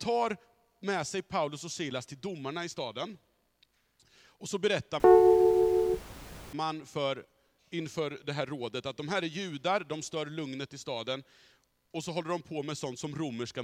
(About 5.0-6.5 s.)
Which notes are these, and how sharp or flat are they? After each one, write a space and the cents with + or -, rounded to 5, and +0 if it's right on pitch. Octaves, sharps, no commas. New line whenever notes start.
F#4 -20 A4 +0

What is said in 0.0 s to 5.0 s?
tar med sig Paulus och Silas till domarna i staden. Och så berättar